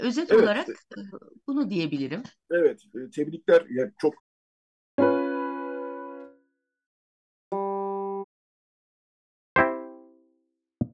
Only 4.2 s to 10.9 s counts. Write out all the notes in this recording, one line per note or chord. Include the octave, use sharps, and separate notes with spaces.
C#4 F4 B4
G3
C4 E4 G4 C5